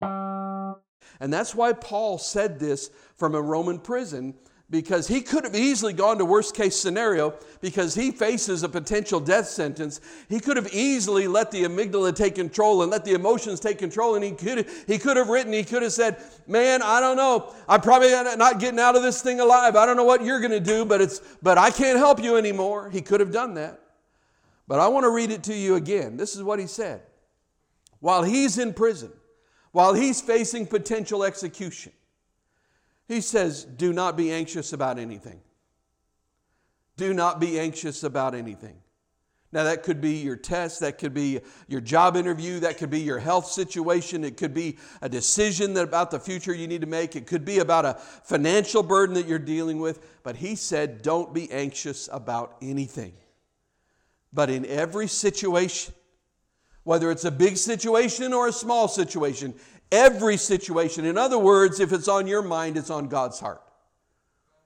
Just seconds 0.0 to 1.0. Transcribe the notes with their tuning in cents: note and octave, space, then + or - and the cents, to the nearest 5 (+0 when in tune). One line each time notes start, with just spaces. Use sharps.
G3 -20